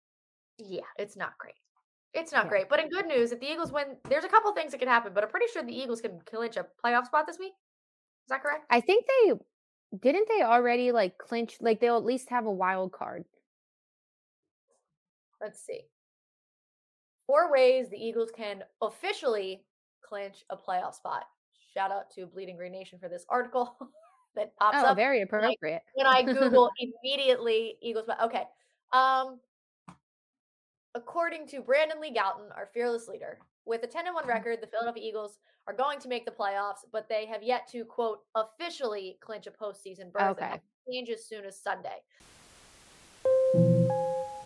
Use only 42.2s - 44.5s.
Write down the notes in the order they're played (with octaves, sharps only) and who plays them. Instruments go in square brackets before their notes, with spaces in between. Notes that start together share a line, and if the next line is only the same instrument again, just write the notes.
[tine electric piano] C5
[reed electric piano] B2 E3 F3
G#5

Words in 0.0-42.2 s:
yeah, it's not great. It's not Yeah. great. But in good news, if the Eagles win, there's a couple things that could happen, but I'm pretty sure the Eagles can clinch a playoff spot this week. Is that correct? I think they didn't they already like clinch like they'll at least have a wild card. Let's see. Four ways the Eagles can officially clinch a playoff spot. Shout out to Bleeding Green Nation for this article that pops Oh, up very appropriate. when I Google immediately Eagles. but Okay. Um, according to Brandon Lee Gowton, our fearless leader, with a 10 and 1 record, the Philadelphia Eagles are going to make the playoffs, but they have yet to quote officially clinch a postseason berth. Okay. change as soon as Sunday.